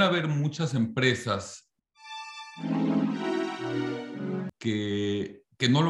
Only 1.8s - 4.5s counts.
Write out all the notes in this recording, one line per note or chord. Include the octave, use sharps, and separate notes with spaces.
A5 D6
E3 G#3 A3 C4 C#4 D#4
E4 F#4 E5 F#5 G5 A#5
B2 D4 A#4 F#5
C#3 F#3 G#3